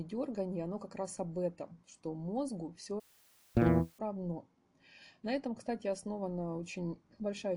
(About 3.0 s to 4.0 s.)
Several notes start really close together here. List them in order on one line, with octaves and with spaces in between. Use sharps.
A#2 E3 E2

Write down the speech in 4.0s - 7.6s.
равно. На этом, кстати, основана очень большая